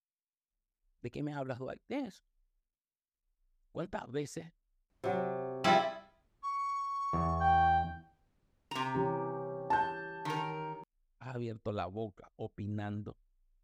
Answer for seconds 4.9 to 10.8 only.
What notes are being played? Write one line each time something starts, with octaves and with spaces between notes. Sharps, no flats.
C3 F#3
G3 E4 F4 G#4
C#6
E2
G5
C3 A#5
E3 C#4 G4
A5 G6
D#3 A#4